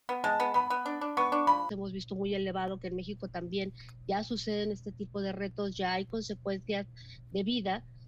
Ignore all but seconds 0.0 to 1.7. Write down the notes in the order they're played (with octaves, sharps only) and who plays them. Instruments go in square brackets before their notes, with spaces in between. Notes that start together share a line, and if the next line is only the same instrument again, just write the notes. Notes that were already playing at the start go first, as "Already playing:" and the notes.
[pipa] B3
[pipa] G#3 [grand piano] A5
[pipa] B3
[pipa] B3 [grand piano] B5
[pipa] B3
D4
D4
[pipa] B3 [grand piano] C#6
[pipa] D4
[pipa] F3 [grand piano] B5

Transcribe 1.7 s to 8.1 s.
hemos visto muy elevado que en México también ya suceden este tipo de retos, ya hay consecuencias de vida.